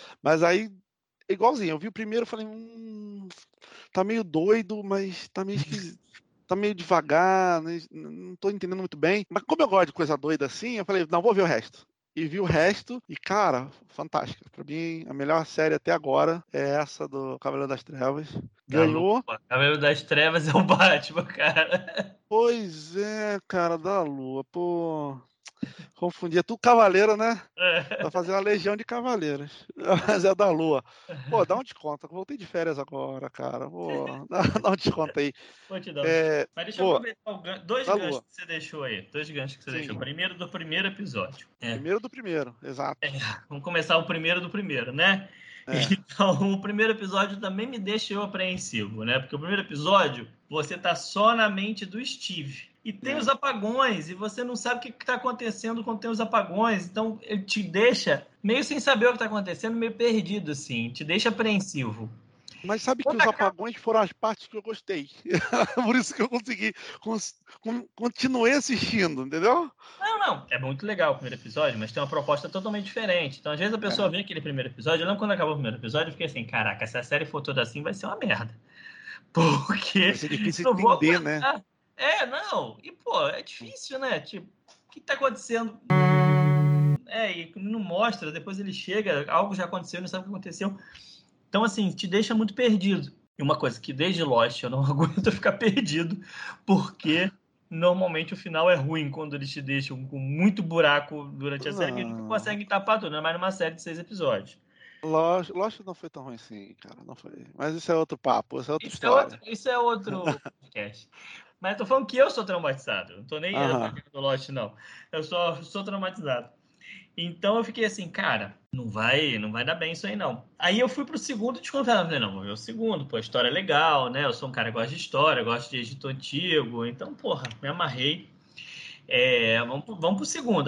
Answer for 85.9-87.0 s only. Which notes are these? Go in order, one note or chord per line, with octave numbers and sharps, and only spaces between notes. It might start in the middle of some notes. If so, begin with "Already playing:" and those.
Already playing: D3 F#3